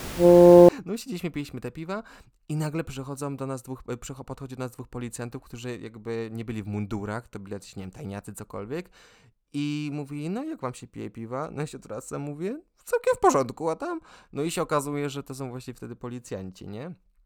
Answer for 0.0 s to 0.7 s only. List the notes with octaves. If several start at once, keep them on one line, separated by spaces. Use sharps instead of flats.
F3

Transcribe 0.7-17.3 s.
No siedzieliśmy, piliśmy te piwa i nagle przychodzą do nas dwóch, podchodzi do nas dwóch policjantów, którzy jakby nie byli w mundurach, to byli jacyś, nie wiem, tajniacy, cokolwiek i mówi, no jak wam się pije piwa? No ja się teraz mówię, całkiem w porządku, a tam? No i się okazuje, że to są właśnie wtedy policjanci, nie?